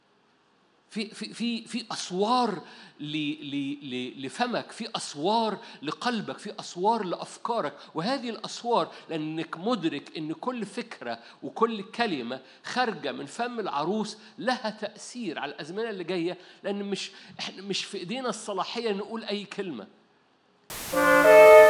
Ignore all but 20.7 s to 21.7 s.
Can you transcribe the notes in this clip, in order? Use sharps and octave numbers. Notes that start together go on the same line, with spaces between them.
F3 D4 C5
A4 D#5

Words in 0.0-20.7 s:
في في في في أسوار لفمك في أسوار لقلبك في أسوار لأفكارك. وهذه الأسوار لأنك مدرك إن كل فكرة وكل كلمة خارجة من فم العروس لها تأثير على الازمنه اللي جاية لأن مش إحنا مش في إيدينا الصلاحية نقول أي كلمة.